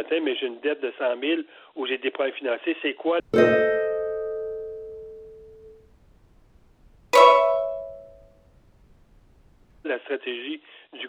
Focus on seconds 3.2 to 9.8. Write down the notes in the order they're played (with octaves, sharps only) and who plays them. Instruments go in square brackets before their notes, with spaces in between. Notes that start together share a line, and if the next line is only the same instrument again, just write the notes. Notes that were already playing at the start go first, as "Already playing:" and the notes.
[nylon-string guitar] A4 C5 D#5
[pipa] B4 C#5 E5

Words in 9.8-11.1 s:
la stratégie du